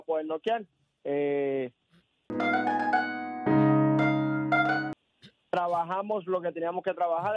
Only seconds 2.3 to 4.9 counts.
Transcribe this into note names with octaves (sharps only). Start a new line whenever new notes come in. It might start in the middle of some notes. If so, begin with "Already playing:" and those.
Already playing: A#2 G#3 B3 D#4
F5
F#5
G#5
G#5
F#5
C#3 G#3 D#4
F5
F5
F5
F#5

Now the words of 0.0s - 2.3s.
poder noquear. Eh,